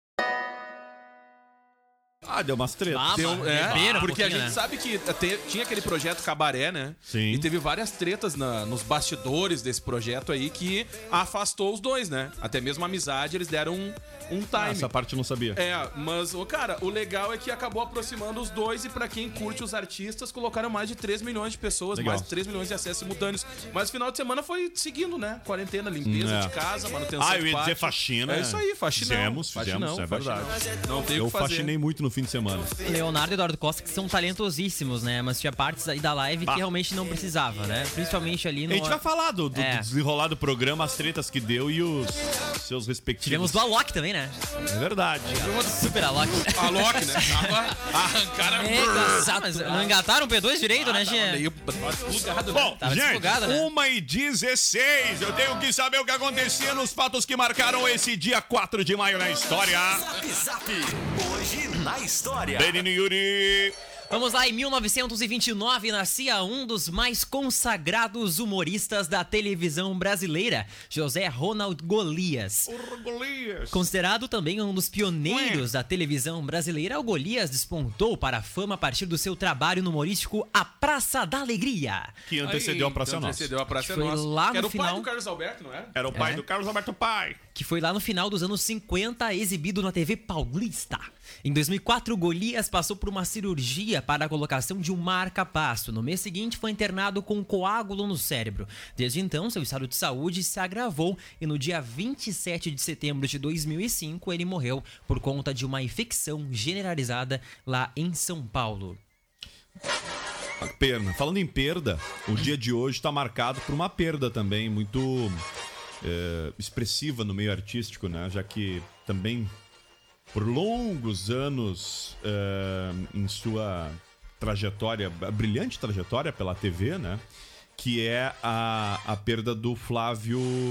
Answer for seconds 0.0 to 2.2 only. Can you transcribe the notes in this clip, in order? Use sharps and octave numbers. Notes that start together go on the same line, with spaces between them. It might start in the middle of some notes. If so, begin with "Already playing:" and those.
B3 D#5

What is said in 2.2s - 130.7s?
Ah, deu umas tretas. Ah, Deu- é, beberam um porque a pouquinho, gente né? sabe que te- tinha aquele projeto Cabaré, né? Sim. E teve várias tretas na- nos bastidores desse projeto aí que afastou os dois, né? Até mesmo a amizade, eles deram um, um Ah, time. Essa parte eu não sabia. É, mas, ô, cara, o legal é que acabou aproximando os dois e pra quem curte os artistas, colocaram mais de 3 milhões de pessoas, Legal. mais de 3 milhões de acessos simultâneos. Mas o final de semana foi seguindo, né? Quarentena, limpeza É. de casa, manutenção Ah, eu ia dizer faxina. É isso aí, faxinão. Fizemos, fizemos, Faxinão, é verdade. faxinão. Não tem o Eu que fazer. faxinei muito no fim de semana. Leonardo e Eduardo Costa que são talentosíssimos, né? Mas tinha partes aí da live Bah. que realmente não precisava, né? Principalmente ali no. A gente vai falar do, do, É. do desenrolar do programa, as tretas que deu e os seus respectivos. Tivemos do Alok também, né? É verdade. Super Alok. A Loki, né? Tava arrancaram É, ah, mas não engataram o P2 direito, né, Gia? meio plugado, né? Bom, Tava gente, desplugado, né? 1 e 16 Eu tenho que saber o que acontecia nos fatos que marcaram esse dia 4 de maio na história. Zap Zap. Hoje na história. Benino Yuri. Vamos lá, em 1929 nascia um dos mais consagrados humoristas da televisão brasileira, José Ronald Golias. Golias. Considerado também um dos pioneiros da televisão brasileira, o Golias despontou para a fama a partir do seu trabalho no humorístico A Praça da Alegria. Que antecedeu a Praça Então, Nossa. Antecedeu a Praça Foi Nossa. lá Que era no o final. pai do Carlos Alberto, não era? Era o pai É. do Carlos Alberto Pai. que foi lá no final dos anos 50, exibido na TV Paulista. Em 2004, Golias passou por uma cirurgia para a colocação de um marca-passo. No mês seguinte, foi internado com um coágulo no cérebro. Desde então, seu estado de saúde se agravou e no dia 27 de setembro de 2005, ele morreu por conta de uma infecção generalizada lá em São Paulo. A perna. Falando em perda, o dia de hoje está marcado por uma perda também muito é, expressiva no meio artístico, né? Já que também por longos anos é, em sua trajetória, brilhante trajetória pela TV, né? Que é a, a perda do Flávio